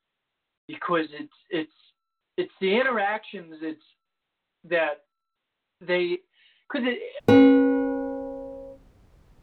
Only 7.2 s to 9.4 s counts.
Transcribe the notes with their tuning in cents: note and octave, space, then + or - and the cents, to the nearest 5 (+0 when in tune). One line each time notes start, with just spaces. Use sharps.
C#4 -35 B4 -30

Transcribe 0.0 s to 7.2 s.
because it's it's it's the interactions it's that they because